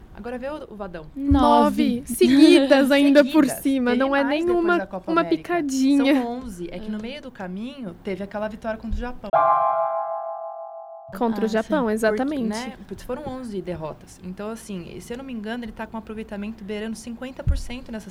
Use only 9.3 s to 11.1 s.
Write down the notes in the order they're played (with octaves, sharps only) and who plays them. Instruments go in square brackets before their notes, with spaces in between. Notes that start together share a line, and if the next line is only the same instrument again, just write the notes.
[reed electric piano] E5 F5 G5 G#5 C6 D6